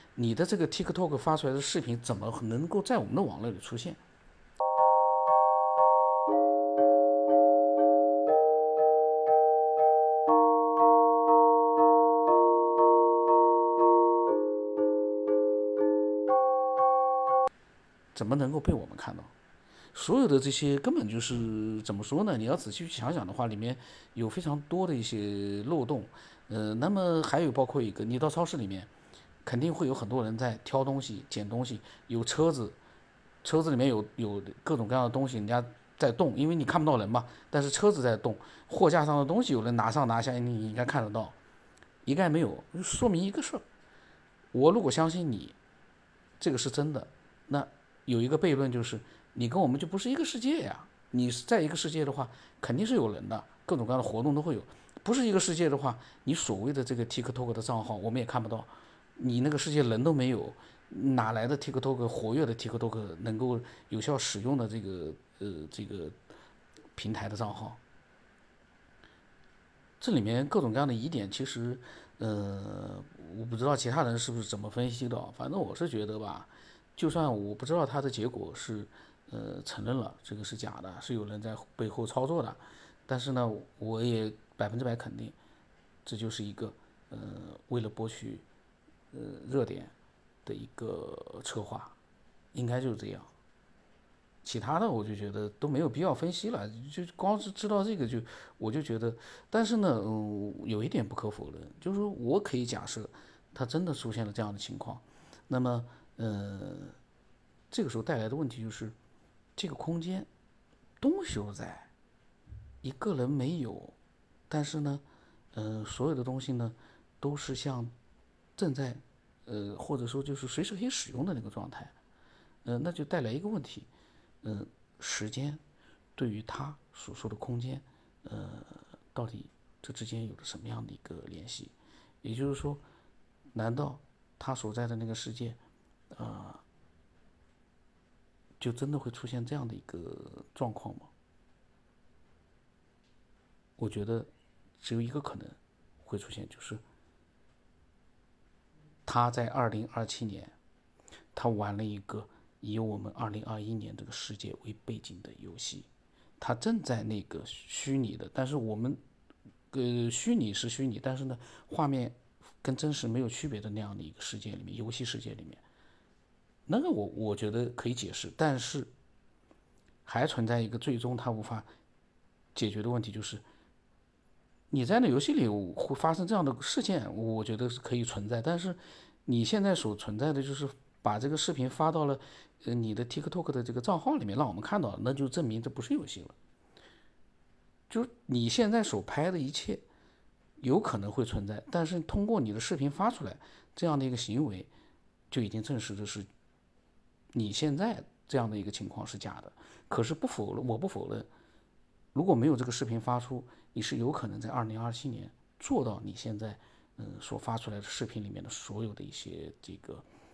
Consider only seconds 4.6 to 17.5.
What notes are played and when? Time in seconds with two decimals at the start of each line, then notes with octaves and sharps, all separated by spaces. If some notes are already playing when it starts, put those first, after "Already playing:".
Already playing: C5 D#5 G5 A#5 C#6
4.77 C5 D#5 G5 A#5 C#6
5.27 C5 D#5 G5 A#5 C#6
5.77 C5 D#5 G5 A#5 C#6
6.27 D#4 G#4 C#5 F5
6.77 D#4 G#4 C#5 F5
7.28 D#4 G#4 C#5 F5
7.77 D#4 G#4 C#5 F5
8.27 A#4 D#5 G5
8.77 A#4 D#5 G5
9.27 A#4 D#5 G5
9.77 A#4 D#5 G5
10.27 D#4 A#4 F5 A#5 C#6
10.77 D#4 A#4 F5 A#5 C#6
11.27 D#4 A#4 F5 A#5 C#6
11.77 D#4 A#4 F5 A#5 C#6
12.27 F4 A#4 D#5 A#5 C#6
12.77 F4 A#4 D#5 A#5 C#6
13.27 F4 A#4 D#5 A#5 C#6
13.78 F4 A#4 D#5 A#5 C#6
14.27 D#4 G#4 C5
14.77 D#4 G#4 C5
15.27 D#4 G#4 C5
15.77 D#4 G#4 C5
16.28 C5 G5 C#6
16.77 C5 G5 C#6
17.27 C5 G5 C#6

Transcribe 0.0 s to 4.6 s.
你的这个 TikTok 发出来的视频怎么能够在我们的网络里出现？